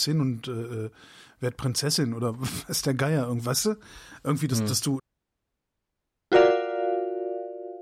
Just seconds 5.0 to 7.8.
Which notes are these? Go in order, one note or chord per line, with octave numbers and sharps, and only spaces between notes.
F4 F#4 A#4 D5 F5